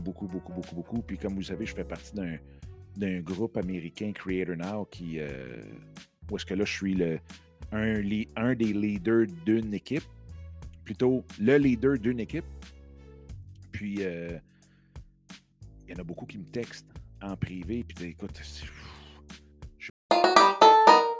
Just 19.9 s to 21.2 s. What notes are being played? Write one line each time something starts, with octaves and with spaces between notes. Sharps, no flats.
D#3 F4
F#4
G3 B3 D#4 G4
D#3 A4
G3 B3 D#4 A#4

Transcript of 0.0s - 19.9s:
beaucoup, beaucoup, beaucoup, beaucoup. Puis comme vous savez, je fais partie d'un, groupe américain Creator Now qui. Euh, où est-ce que là, je suis le, un, un des leaders d'une équipe. Plutôt le leader d'une équipe. Puis euh, il y en a beaucoup qui me textent en privé. Puis écoute, je